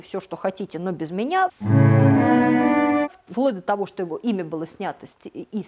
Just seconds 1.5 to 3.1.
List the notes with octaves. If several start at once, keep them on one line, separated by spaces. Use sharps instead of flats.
A2 C#3
B3 D#4
D4 D5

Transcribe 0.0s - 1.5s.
все, что хотите, но без меня,